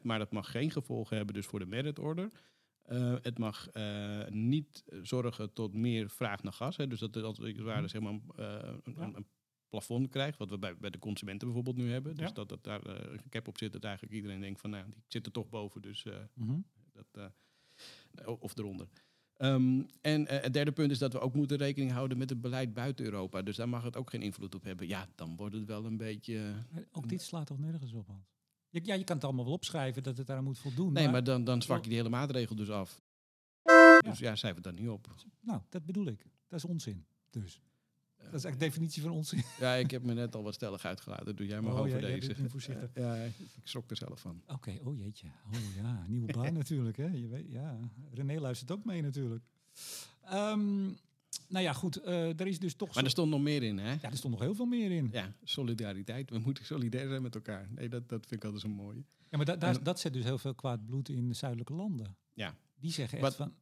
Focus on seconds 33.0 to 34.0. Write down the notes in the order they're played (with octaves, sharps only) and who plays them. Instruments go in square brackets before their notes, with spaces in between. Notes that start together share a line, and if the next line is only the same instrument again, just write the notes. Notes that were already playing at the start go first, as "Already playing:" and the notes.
[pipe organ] E4 [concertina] C5 E5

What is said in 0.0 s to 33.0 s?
Maar dat mag geen gevolgen hebben dus voor de merit order. Uh, het mag uh, niet zorgen tot meer vraag naar gas. Hè. Dus dat als het ware zeg maar, een, ja. een, plafond krijgt, wat we bij, bij de consumenten bijvoorbeeld nu hebben. Dus ja. dat, dat daar een cap op zit, dat eigenlijk iedereen denkt van nou, die zit er toch boven, dus mm -hmm. dat, of eronder. Um, en het derde punt is dat we ook moeten rekening houden met het beleid buiten Europa. Dus daar mag het ook geen invloed op hebben. Ja, dan wordt het wel een beetje. Ook dit slaat toch nergens op, Hans? Ja, je kan het allemaal wel opschrijven dat het daar moet voldoen. Nee, maar, maar dan, dan zwak je die hele maatregel dus af.